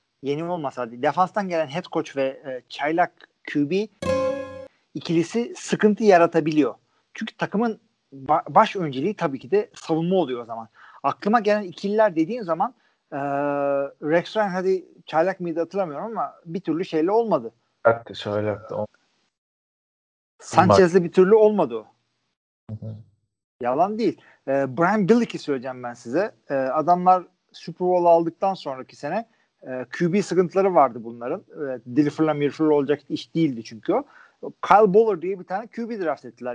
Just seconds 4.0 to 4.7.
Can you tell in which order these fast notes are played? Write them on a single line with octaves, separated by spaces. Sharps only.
C#5 C5 C#4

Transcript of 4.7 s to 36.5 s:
ikilisi sıkıntı yaratabiliyor. Çünkü takımın baş önceliği tabii ki de savunma oluyor o zaman. Aklıma gelen ikililer dediğin zaman e, Rex Ryan hadi çaylak mıydı hatırlamıyorum ama bir türlü şeyle olmadı. Yaptı. O- Sanchez'le bir türlü olmadı o. Hı hı. Yalan değil. Ee, Brian Billick'i söyleyeceğim ben size. Ee, adamlar Super Bowl aldıktan sonraki sene e, QB sıkıntıları vardı bunların. E, Dilfer'la Mirfer olacak iş değildi çünkü o. Kyle Boller diye bir tane QB draft ettiler.